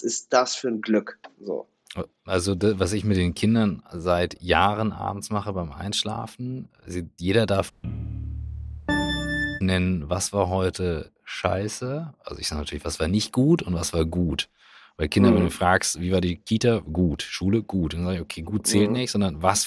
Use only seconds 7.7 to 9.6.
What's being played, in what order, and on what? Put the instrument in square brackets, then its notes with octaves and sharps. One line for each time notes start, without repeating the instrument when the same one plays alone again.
[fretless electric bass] D1
[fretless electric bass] C2 F#2 E3 [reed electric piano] D4 [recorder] A6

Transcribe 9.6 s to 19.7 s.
nennen, was war heute scheiße. Also, ich sage natürlich, was war nicht gut und was war gut. Weil Kinder, mhm. wenn du fragst, wie war die Kita? Gut. Schule? Gut. dann sage ich, okay, gut zählt mhm. nicht, sondern was